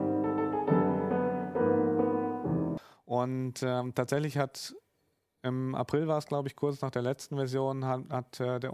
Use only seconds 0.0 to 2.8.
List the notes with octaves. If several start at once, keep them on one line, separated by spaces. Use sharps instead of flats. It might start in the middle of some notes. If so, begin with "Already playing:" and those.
Already playing: G#2 D#3 G3 C4
A4
A4
G#4
F#2 D3 G3 B3 A4
B3 B4
G#2 F3 A#3 B3 B4
B3 B4
E2 C3 D#3 G#3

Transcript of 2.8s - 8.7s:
Und ähm, tatsächlich hat im April war es, glaube ich, kurz nach der letzten Version, hat, hat äh, der